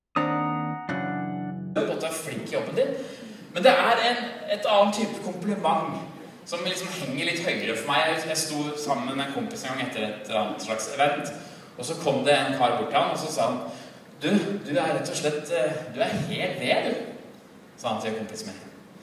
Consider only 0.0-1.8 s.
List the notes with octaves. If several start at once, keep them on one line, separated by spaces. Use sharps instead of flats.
D#2 C4 D4 F#5 A#5 D#6
F#2 C#3 E3 D4 F#5